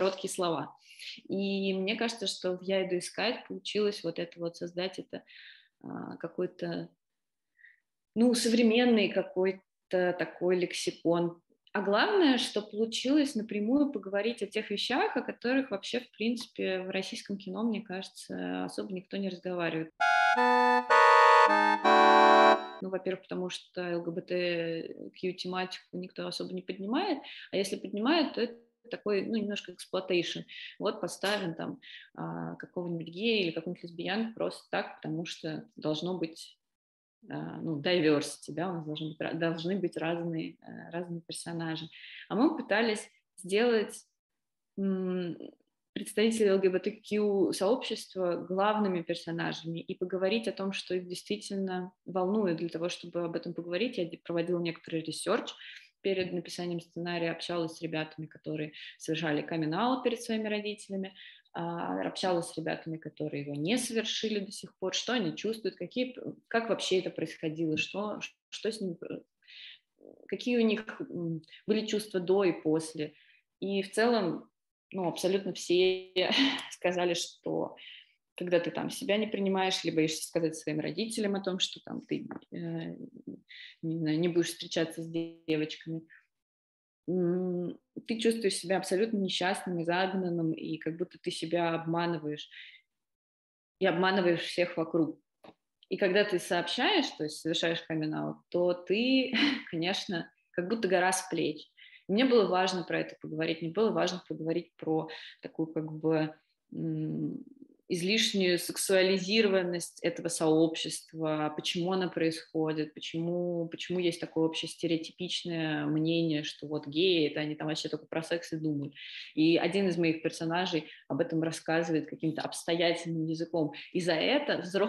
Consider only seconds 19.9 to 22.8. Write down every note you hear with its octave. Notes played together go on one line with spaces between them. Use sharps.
F5 F#5 G#5
B3 A5
A#4 B4 C#5 D#5 A5 F#6
G#3 D#4 A5
A3 D4 E4 F#4 G5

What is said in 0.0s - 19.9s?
слова. И мне кажется, что я иду искать, получилось вот это вот создать это а, какой-то, ну, современный какой-то такой лексикон. А главное, что получилось напрямую поговорить о тех вещах, о которых вообще, в принципе, в российском кино, мне кажется, особо никто не разговаривает.